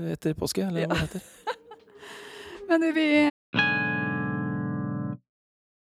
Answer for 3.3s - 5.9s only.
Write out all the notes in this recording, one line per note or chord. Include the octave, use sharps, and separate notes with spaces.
B1 G#2 D3 G#5